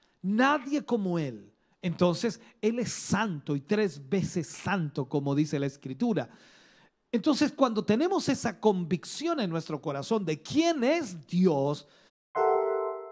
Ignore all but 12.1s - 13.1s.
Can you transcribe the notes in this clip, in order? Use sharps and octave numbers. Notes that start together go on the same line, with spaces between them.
G4 A4 A#4 E5 F#5 C6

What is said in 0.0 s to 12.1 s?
nadie como Él. Entonces, Él es santo y tres veces santo, como dice la Escritura. Entonces, cuando tenemos esa convicción en nuestro corazón de quién es Dios,